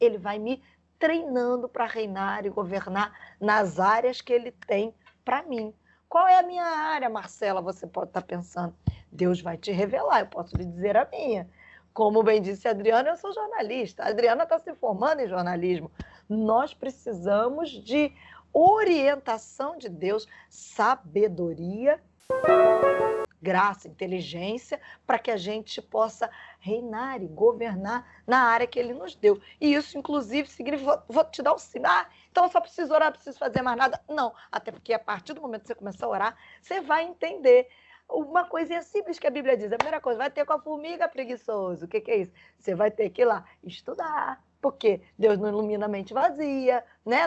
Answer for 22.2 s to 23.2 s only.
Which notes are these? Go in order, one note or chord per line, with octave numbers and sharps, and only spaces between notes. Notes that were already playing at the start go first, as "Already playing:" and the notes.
C5
D#5
F#4 E5
A4
C#5
A4